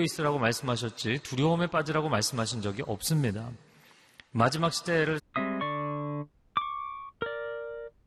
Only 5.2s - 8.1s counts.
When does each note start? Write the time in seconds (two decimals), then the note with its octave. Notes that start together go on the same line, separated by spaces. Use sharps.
5.36 G3 G#3 C4 E5 D#6
5.61 D3 D5 C#6
6.57 C#6 D6
7.22 A#4 D5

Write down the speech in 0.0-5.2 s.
있으라고 말씀하셨지 두려움에 빠지라고 말씀하신 적이 없습니다. 마지막 시대를